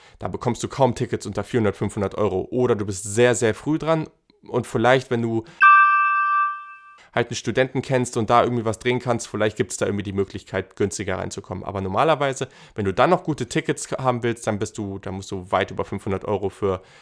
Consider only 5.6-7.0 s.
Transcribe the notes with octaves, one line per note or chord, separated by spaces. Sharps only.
D6 G6 E7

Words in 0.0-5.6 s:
da bekommst du kaum Tickets unter 400, 500 Euro. Oder du bist sehr, sehr früh dran und vielleicht, wenn du